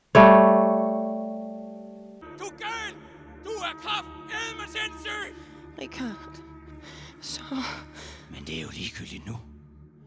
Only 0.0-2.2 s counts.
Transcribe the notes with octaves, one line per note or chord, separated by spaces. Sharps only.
G3 A3 C#5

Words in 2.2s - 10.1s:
Du er gal. Du er kraftedet med sindssyg. Richard, så... Men det er jo ligegyldigt nu.